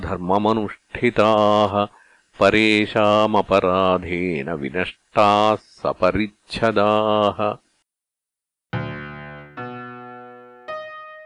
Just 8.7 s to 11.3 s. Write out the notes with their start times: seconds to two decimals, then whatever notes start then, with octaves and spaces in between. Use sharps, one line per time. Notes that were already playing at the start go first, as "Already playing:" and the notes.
8.73 D2
9.57 B2
10.68 D#5